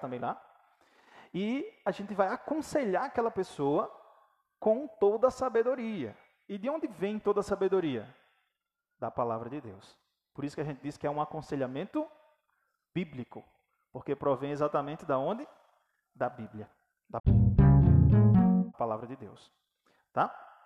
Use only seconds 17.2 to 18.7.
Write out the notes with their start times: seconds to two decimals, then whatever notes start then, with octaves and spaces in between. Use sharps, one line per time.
17.26 C2 G2 A#2
17.58 C#2 C#3 G3
17.82 E2 A2 C#3 F3
18.10 A2 G#3
18.34 F#3 A#3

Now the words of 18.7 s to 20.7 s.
palavra de Deus. Tá?